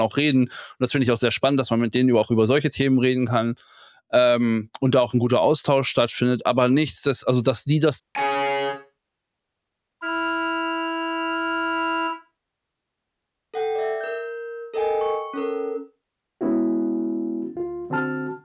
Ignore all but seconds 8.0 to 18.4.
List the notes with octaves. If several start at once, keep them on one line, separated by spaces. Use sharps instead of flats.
G#4 C#5 G#5
E4 F6
A4 F#5 G5
D5 E5
A#4 G6
A4 A#4 D#5 G5 G#5
C#6
C#4 A4 A#4
G#3 B3 C#4 E4 F#4
D2 F4
D3 C4 F#4 A5 F6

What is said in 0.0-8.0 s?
man auch reden. Und das finde ich auch sehr spannend, dass man mit denen auch über solche Themen reden kann. Ähm, und da auch ein guter Austausch stattfindet, aber nichts, das, also dass die das